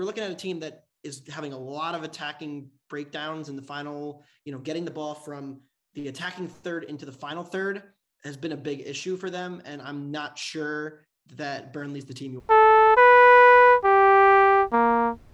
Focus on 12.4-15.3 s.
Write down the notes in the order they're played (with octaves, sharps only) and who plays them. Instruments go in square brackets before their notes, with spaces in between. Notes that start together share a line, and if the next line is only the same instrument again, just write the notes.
[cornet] A4
B4
G4
A#3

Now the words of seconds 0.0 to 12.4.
looking at a team that is having a lot of attacking breakdowns in the final, you know, getting the ball from the attacking third into the final third has been a big issue for them. And I'm not sure that Burnley's the team you